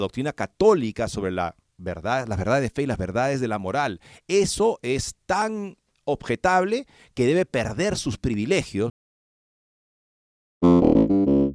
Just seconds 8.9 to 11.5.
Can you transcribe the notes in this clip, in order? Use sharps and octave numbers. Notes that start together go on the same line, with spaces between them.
F2
D#1
A1
G2
C#2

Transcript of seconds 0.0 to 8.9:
doctrina católica sobre la verdad, las verdades de fe y las verdades de la moral. Eso es tan objetable que debe perder sus privilegios.